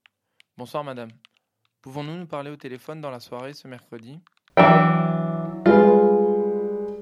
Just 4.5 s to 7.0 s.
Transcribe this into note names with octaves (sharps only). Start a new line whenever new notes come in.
E3 F#3 D4 G5
G3 G#3 F4 B4